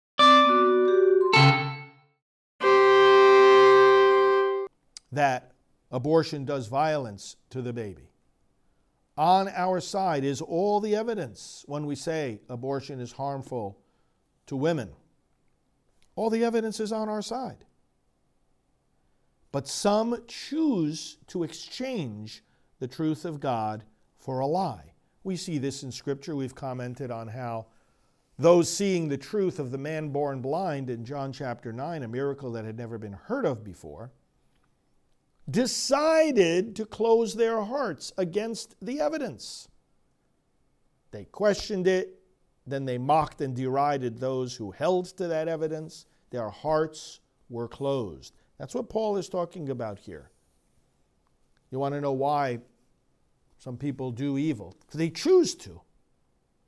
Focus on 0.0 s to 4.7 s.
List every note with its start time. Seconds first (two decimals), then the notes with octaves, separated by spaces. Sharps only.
0.19 C4 D5
0.45 B3 F#4
0.85 F#4 G4
1.21 C6
1.33 C#3 A4 G5
2.62 G4 C5